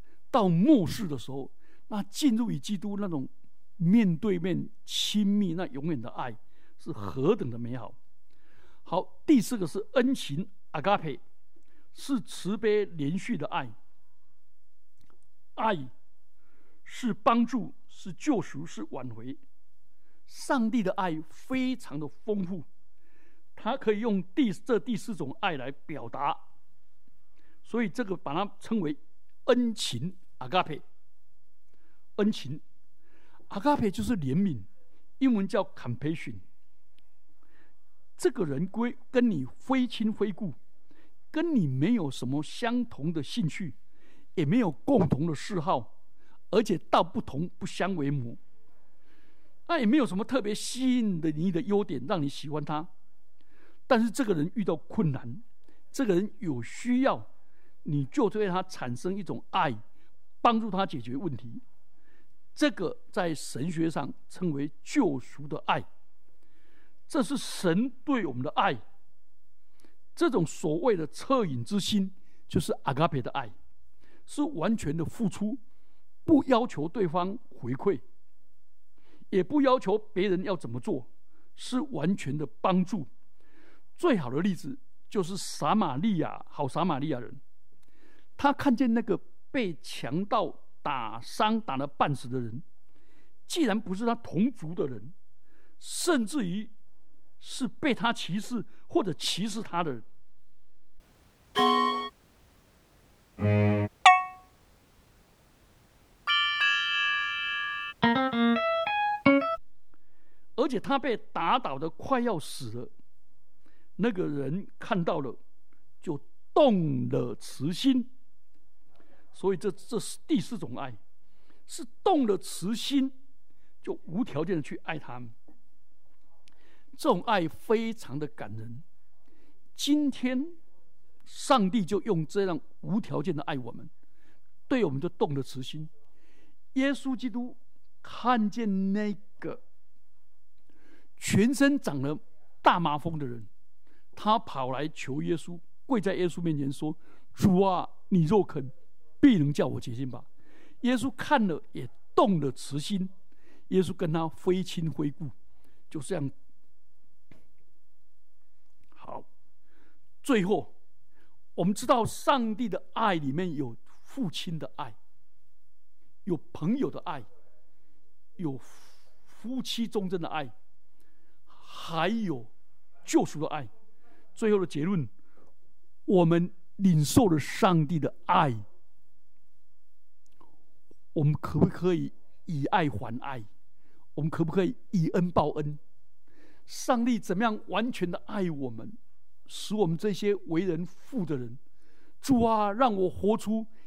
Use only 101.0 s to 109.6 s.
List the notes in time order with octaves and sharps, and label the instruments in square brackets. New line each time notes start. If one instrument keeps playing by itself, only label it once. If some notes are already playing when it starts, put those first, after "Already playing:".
[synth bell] B3 A#6 G7 [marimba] G#4 F#5 [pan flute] C6 [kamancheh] C#6
[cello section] G#2
[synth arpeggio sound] F#5 C#6 A#6 C#7 E7
[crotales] D6 F6 A6 D7 F#7 G7
D6 G#6 E7 F#7
[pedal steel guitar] A#3
C4
A#3
E5
G#5
C#4
E5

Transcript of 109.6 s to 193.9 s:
而且他被打倒的快要死了，那个人看到了，就动了慈心。所以这这是第四种爱，是动了慈心，就无条件的去爱他们。这种爱非常的感人。今天，上帝就用这样无条件的爱我们。对我们就动了慈心。耶稣基督看见那个全身长了大麻风的人，他跑来求耶稣，跪在耶稣面前说：“主啊，你若肯，必能叫我洁净吧。”耶稣看了也动了慈心。耶稣跟他非亲非故，就这样。好，最后我们知道上帝的爱里面有。父亲的爱，有朋友的爱，有夫妻忠贞的爱，还有救赎的爱。最后的结论，我们领受了上帝的爱，我们可不可以以爱还爱？我们可不可以以恩报恩？上帝怎么样完全的爱我们，使我们这些为人父的人，主啊，让我活出。